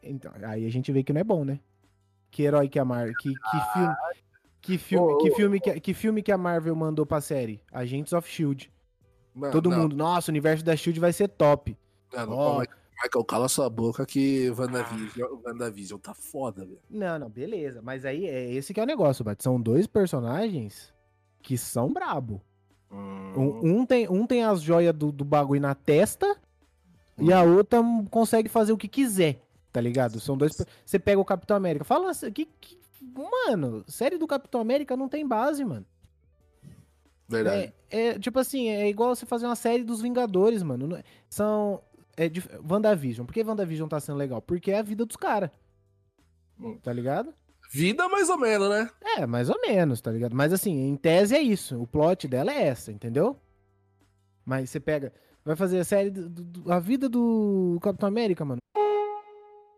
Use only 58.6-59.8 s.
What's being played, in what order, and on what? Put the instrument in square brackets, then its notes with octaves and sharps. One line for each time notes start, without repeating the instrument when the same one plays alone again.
[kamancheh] G#4